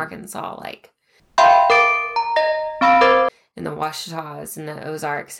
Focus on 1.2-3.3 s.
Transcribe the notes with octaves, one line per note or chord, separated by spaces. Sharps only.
E5 F5 G5 B5 C6 G6
A#4 D6 A6 D7
A#5
D#5 A#6
C4 F5 B5 E6 A#6 D7
A#4 C5 D6 G#6 A6